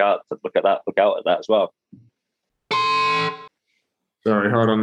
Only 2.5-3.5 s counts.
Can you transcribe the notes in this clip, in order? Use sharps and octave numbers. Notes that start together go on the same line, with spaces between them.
A4 C6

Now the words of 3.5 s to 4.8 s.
Sorry, hold on.